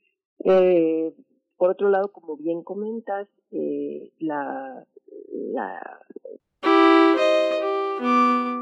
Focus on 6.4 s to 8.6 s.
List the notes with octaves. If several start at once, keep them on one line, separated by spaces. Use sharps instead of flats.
E4 G4
C5 D#5
G4
B3 D6